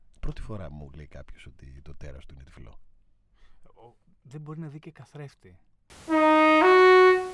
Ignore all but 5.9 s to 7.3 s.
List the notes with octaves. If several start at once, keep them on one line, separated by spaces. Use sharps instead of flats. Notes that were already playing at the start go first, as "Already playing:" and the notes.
D#4
F#4